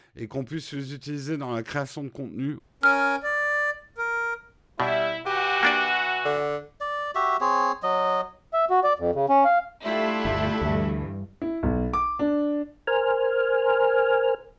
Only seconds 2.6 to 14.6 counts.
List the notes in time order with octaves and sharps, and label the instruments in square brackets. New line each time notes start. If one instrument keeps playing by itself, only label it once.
[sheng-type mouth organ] C#4 A#4 G#5 [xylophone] F6
[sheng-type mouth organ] D5
A#4
[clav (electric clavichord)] B2 [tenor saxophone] G3 [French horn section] E4
[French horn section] E3 F#4 [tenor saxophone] G4
[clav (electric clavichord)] A#3 D4 D5
[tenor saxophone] D3
[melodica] D5
F#4 G4 E5
C4 G#4 C#5
F#3 D#5
[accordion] E5
F#4
D5
F2
C#3
C#4
F5
[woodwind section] G3 D4 E5 [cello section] A3 F4 G4 [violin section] E4 A4
[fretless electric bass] G1 D2
[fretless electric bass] D2 A3 [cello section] G2 E3
[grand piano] E4
B1
D6
D4
[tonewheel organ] A#4 C5 G#5 F6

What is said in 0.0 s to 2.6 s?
et qu'on puisse les utiliser dans la création de contenu.